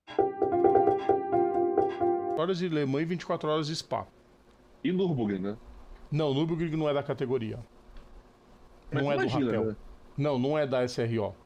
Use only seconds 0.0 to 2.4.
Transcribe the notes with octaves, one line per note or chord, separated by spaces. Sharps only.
G4
G4
F4
G4
G4
G4
G4
F4
F4
G4
F4